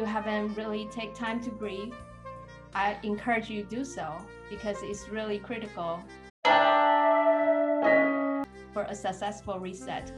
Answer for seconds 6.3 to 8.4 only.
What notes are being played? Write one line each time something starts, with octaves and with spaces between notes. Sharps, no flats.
D4 E5 G5 G#5 A#5
C#4 D#5 B6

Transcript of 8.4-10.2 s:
for a successful reset